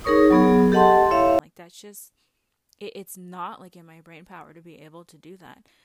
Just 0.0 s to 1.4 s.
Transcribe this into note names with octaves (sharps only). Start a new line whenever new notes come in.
D#4 G#4 A#4 C#5 C#6 D#6
F#3 B3 G#4
G4 A4 D#5 F#5 A5 C6
E4 C#5 E5 F5